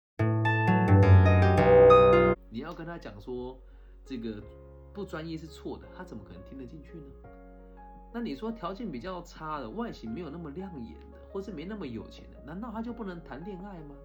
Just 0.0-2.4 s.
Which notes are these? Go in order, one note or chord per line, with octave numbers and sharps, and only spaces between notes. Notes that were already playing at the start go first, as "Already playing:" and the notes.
A2
A5
F#3
G2
F#2
D#5
G4
B1
D#6
F4